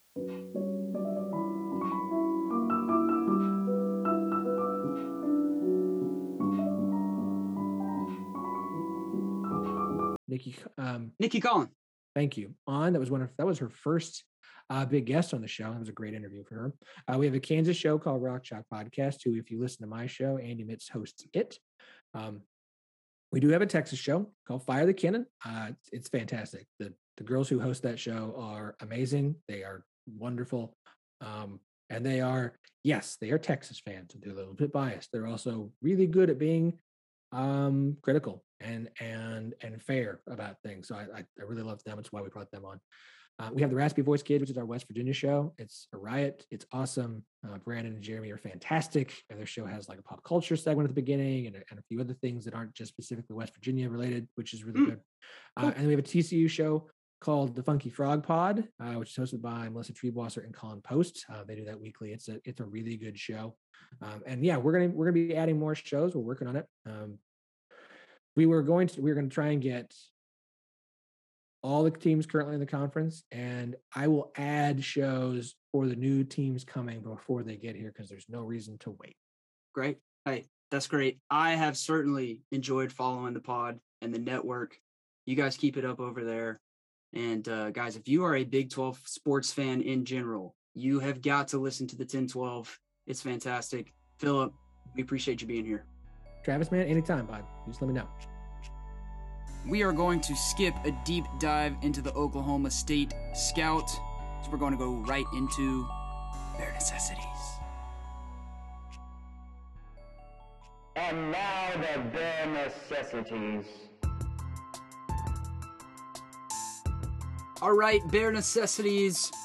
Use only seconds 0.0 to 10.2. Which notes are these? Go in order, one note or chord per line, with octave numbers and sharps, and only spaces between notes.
F#2 B4
G3 C#5
G3 D5
E5
D5
E3 B5
F#2 B5
C#6
B5
E4
A#3 D6
E6
E4 D6
E6
G3 D6
B3
E4 E6
E6
B3
D6
C#3
D4
F#3
C#3
G2 C#6
E5
D5
G2
A#5
G2
G2 B5
G5
A#5
F#2 B5
C#4 C#6
B5
C#6
E3
G3
E6
E2 D6
C#6
D6
E2
D6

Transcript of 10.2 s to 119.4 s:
Nikki um, Nicki Collen. Thank you. On that was one of that was her first uh, big guest on the show. It was a great interview for her. Uh, we have a Kansas show called Rock Chalk Podcast. Who, if you listen to my show, Andy Mitz hosts it. Um, we do have a Texas show called Fire the Cannon. Uh, it's fantastic. The the girls who host that show are amazing. They are wonderful. Um, and they are, yes, they are Texas fans. They're a little bit biased. They're also really good at being um, critical and and and fair about things. So I, I really love them. It's why we brought them on. Uh, we have the Raspy Voice Kid, which is our West Virginia show. It's a riot. It's awesome. Uh, Brandon and Jeremy are fantastic. And their show has like a pop culture segment at the beginning and a, and a few other things that aren't just specifically West Virginia related, which is really mm. good. Uh, and we have a TCU show called the Funky Frog Pod, uh, which is hosted by Melissa Triebwasser and Colin Post. Uh, they do that weekly. It's a it's a really good show. Um, and yeah, we're gonna we're gonna be adding more shows. We're working on it. Um, we were going to we were going to try and get all the teams currently in the conference and i will add shows for the new teams coming before they get here because there's no reason to wait. Great. Hey, that's great. I have certainly enjoyed following the pod and the network. You guys keep it up over there. And uh, guys, if you are a Big 12 sports fan in general, you have got to listen to the 1012. It's fantastic. Philip, we appreciate you being here. Travis, man, anytime, bud. Just let me know. We are going to skip a deep dive into the Oklahoma State Scout. So we're going to go right into their necessities. And now the bare necessities. All right, bare necessities.